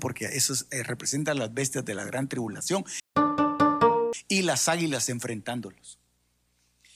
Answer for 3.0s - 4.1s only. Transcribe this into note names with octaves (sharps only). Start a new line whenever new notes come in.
D4
D4
D4
A#3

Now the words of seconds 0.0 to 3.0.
Porque eso eh, representan las bestias de la gran tribulación